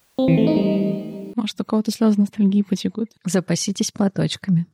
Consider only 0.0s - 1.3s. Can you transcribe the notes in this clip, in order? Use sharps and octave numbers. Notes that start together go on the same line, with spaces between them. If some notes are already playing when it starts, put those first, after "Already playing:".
C4
E3
A3
D#4
G3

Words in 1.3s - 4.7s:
Может, у кого-то слезы ностальгии потекут. Запаситесь платочками.